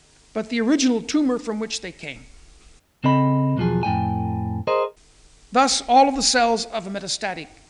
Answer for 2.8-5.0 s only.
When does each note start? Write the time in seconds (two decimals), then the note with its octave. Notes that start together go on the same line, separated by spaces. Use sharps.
3.04 C#3 C4 A4 D#5 B5
3.57 B1 E2 F3 F#3 G#4
3.83 F2 A2 G5 G#5
4.67 G#4 A#4 C5 D#5